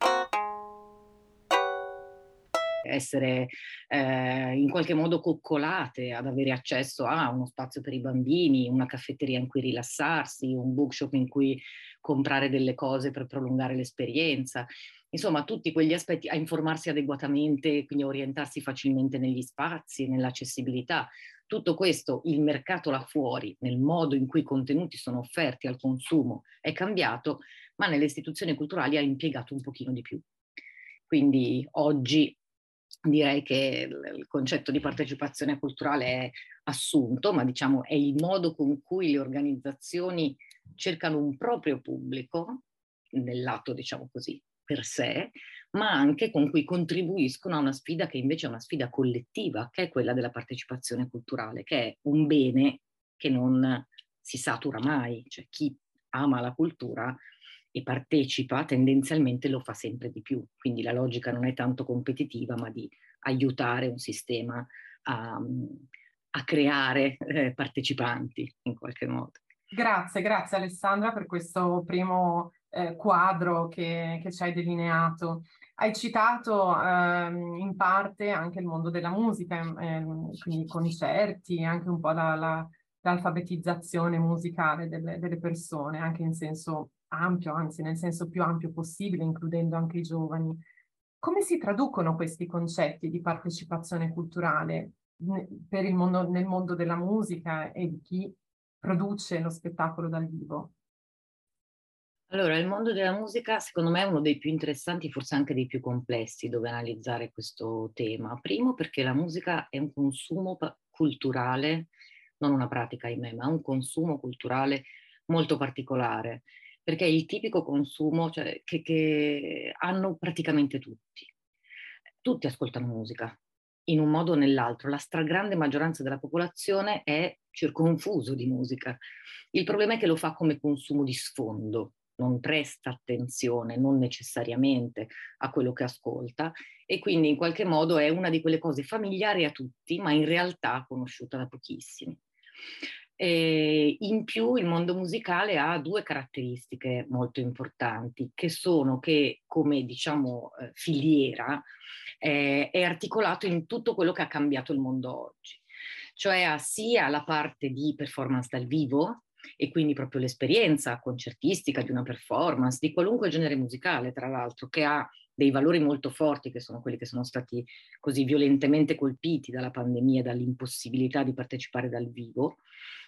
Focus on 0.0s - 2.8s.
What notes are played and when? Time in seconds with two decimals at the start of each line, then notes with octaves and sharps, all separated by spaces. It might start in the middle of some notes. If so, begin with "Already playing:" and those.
0.01 A#3 C4 F#4
0.33 G#3
1.51 G4 B4 C#5 F#5
2.54 E5